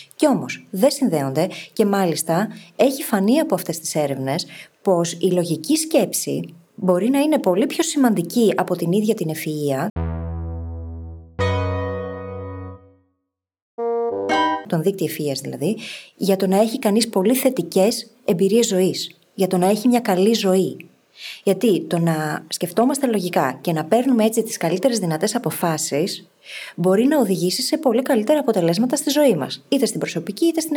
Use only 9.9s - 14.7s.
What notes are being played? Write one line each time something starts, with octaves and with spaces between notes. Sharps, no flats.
E2
F#2 B4 D#5 C#6
A#3
G2
D#4 G5 B5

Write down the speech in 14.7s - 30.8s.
τον δίκτυο ευφυΐας δηλαδή, για το να έχει κανείς πολύ θετικές εμπειρίες ζωής, για το να έχει μια καλή ζωή. Γιατί το να σκεφτόμαστε λογικά και να παίρνουμε έτσι τις καλύτερες δυνατές αποφάσεις μπορεί να οδηγήσει σε πολύ καλύτερα αποτελέσματα στη ζωή μας, είτε στην προσωπική είτε στην